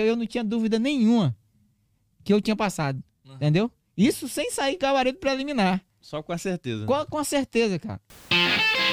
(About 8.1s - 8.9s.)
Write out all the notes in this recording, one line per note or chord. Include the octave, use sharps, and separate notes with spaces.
F3
F2 G#3
A4
E4 C5